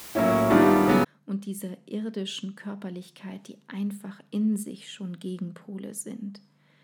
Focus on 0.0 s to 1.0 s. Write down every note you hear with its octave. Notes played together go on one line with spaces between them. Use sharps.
A2 F#3 A#3 C#4 E4
D#3 G3 B3 D4 F4
C#3 F#3 B3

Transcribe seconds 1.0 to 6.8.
und dieser irdischen Körperlichkeit, die einfach in sich schon Gegenpole sind.